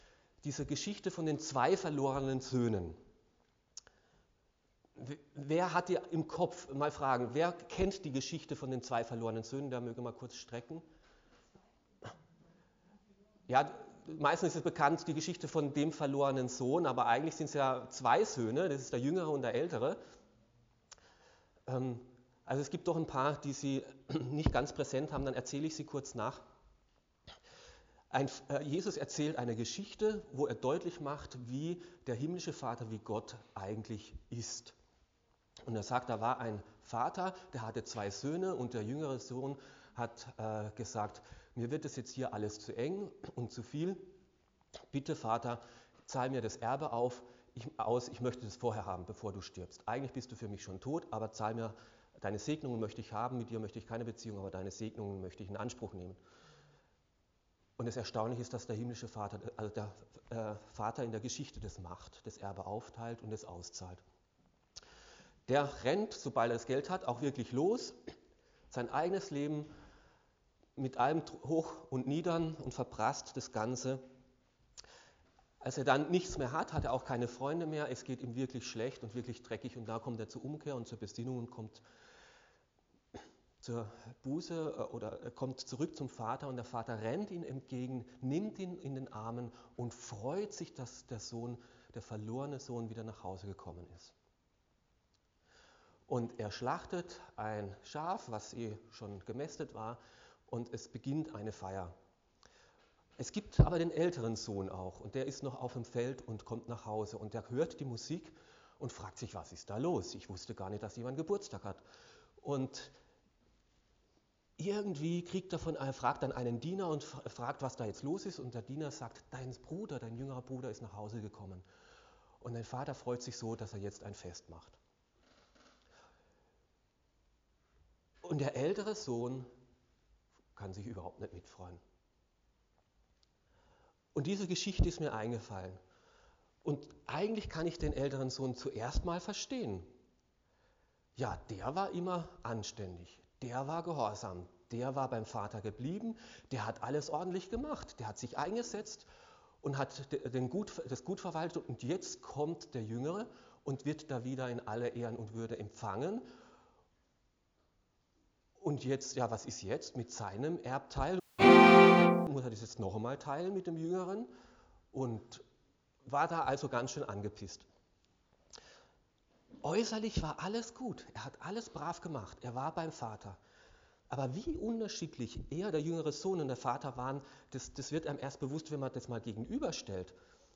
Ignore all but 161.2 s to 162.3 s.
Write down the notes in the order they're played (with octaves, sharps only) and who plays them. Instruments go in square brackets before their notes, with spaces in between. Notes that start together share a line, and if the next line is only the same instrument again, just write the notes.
[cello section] F3 A3 B3 G4